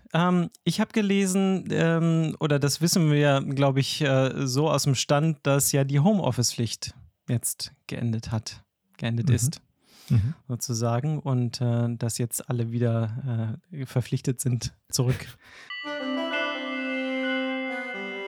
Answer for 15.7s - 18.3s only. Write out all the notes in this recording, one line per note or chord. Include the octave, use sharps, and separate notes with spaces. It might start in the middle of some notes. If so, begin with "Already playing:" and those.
Already playing: D6 B6 F#7
D4
C4
E4
D4 F#6 C7 E7 G7
C4
F#6 C7 F#7
B3
G3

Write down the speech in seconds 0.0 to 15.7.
Ähm, ich habe gelesen, ähm, oder das wissen wir ja, glaube ich, äh, so aus dem Stand, dass ja die Homeoffice-Pflicht jetzt geendet hat, geendet mhm. ist, mhm. sozusagen. Und äh, dass jetzt alle wieder äh, verpflichtet sind, zurück